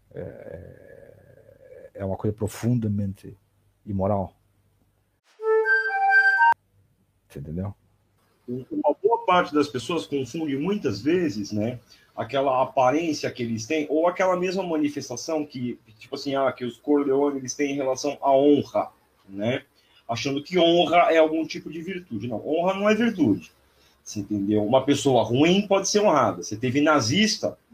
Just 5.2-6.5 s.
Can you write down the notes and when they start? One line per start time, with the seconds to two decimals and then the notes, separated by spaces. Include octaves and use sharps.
5.40 A4
5.64 G6
5.89 G5
6.09 G6
6.38 A#5